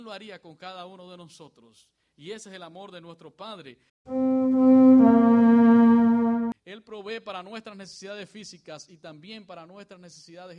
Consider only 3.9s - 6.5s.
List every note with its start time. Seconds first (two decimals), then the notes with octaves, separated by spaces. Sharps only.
4.09 C4
4.57 C4
5.03 A#3